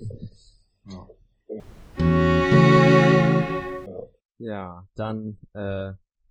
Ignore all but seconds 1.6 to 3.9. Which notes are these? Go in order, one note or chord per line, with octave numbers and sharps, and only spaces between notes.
E2 C#4 F#4
C#3 E3 A3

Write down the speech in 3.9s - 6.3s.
ja, dann äh,